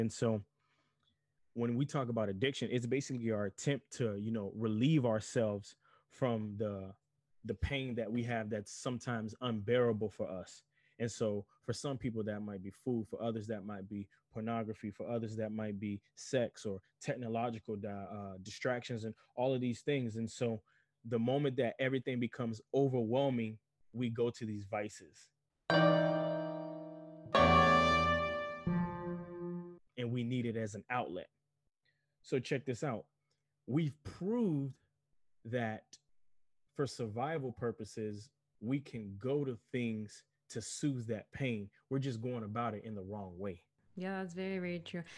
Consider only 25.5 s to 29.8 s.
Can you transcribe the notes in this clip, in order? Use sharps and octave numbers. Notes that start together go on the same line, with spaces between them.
E3 D#4 D5 G5
E2 F#3 A3 G4 C#5 D5
F3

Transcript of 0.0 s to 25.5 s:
And so when we talk about addiction, it's basically our attempt to, you know, relieve ourselves from the the pain that we have that's sometimes unbearable for us. And so for some people that might be food, for others that might be pornography, for others that might be sex or technological uh, distractions and all of these things. And so the moment that everything becomes overwhelming, we go to these vices